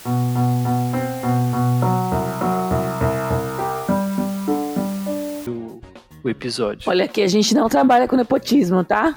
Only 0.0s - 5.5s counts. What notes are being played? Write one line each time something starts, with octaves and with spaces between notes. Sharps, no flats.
B2
B2
B2
C4
B2
B2
F#3
C2
F#3
C2
C2
C2
G4
G3
G3
D3
G3
D4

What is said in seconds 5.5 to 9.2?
o, o episódio. Olha aqui, a gente não trabalha com nepotismo, tá?